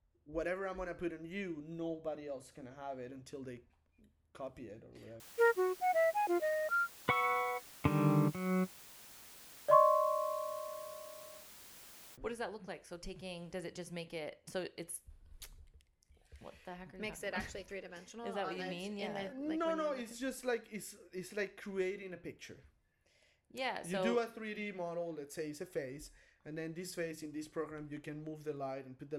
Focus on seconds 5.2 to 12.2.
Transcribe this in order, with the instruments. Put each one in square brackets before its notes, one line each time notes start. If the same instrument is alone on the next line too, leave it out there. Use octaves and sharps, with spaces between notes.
[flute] A#4
F#4
F#5
E5
G#5
F4
D#5
F6
[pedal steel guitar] B4 F#5 C#6 E6
D3 D#3 G3
F#3
[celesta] D5 D#5 C6 C#6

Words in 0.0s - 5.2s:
whatever I'm gonna put on you, nobody else gonna have it until they copy it or whatever.